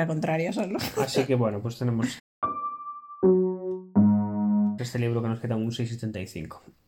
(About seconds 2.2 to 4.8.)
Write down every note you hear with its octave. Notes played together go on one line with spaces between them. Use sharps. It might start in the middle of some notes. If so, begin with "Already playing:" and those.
D6
F#3
G#2